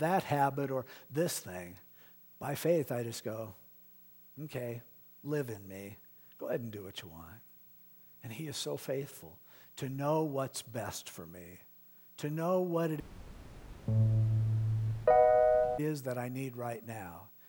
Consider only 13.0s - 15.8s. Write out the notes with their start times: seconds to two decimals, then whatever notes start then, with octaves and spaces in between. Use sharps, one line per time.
13.88 A2
15.07 B4 D#5 F#5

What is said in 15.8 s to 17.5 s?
is that I need right now.